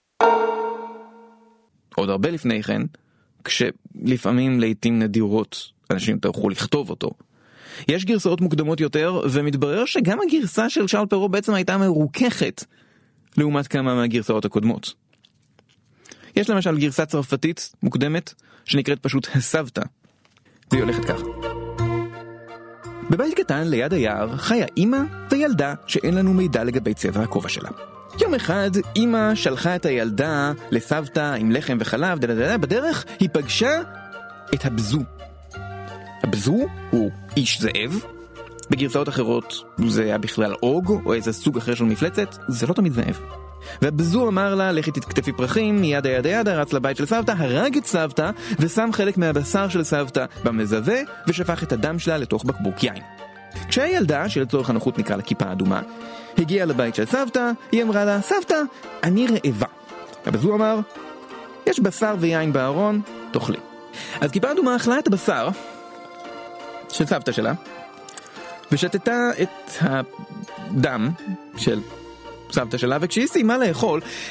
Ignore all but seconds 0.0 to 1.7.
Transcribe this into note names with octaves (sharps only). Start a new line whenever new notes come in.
A3 A#4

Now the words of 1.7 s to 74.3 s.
עוד הרבה לפני כן, כשלפעמים לעיתים נדירות אנשים טרחו לכתוב אותו. יש גרסאות מוקדמות יותר, ומתברר שגם הגרסה של שאול פרו בעצם הייתה מרוככת לעומת כמה מהגרסאות הקודמות. יש למשל גרסה צרפתית מוקדמת שנקראת פשוט הסבתא. והיא הולכת ככה. בבית קטן ליד היער חיה אימא וילדה שאין לנו מידע לגבי צבע הכובע שלה. יום אחד אימא שלחה את הילדה לסבתא עם לחם וחלב, דדדדה, בדרך היא פגשה את הבזו. הבזו הוא איש זאב, בגרסאות אחרות זה היה בכלל אוג או איזה סוג אחר של מפלצת, זה לא תמיד זאב. והבזו אמר לה, לכי תתקטפי פרחים, ידה ידה ידה, רץ לבית של סבתא, הרג את סבתא, ושם חלק מהבשר של סבתא במזווה, ושפך את הדם שלה לתוך בקבוק יין. כשהילדה, שלצורך הנוחות נקרא לה כיפה אדומה, הגיעה לבית של סבתא, היא אמרה לה, סבתא, אני רעבה. הבזו אמר, יש בשר ויין בארון, תאכלי. אז כיפה אדומה אכלה את הבשר של סבתא שלה, ושתתה את הדם של סבתא שלה, וכשהיא סיימה לאכול,